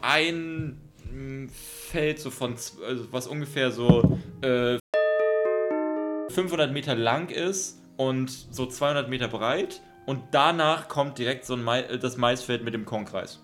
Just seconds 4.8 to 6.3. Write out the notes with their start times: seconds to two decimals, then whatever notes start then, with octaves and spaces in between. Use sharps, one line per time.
4.94 A4 D#5
5.19 A4
5.45 F#4
5.71 D#4
5.96 G#4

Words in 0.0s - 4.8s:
ein mm, Feld so von, also was ungefähr so äh,